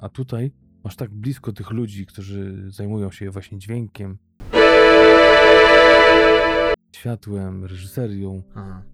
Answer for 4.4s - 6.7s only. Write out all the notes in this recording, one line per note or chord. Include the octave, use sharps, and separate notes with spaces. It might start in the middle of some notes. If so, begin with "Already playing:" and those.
E4 A4 B4 D5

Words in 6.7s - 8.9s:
światłem, reżyserią, Aha.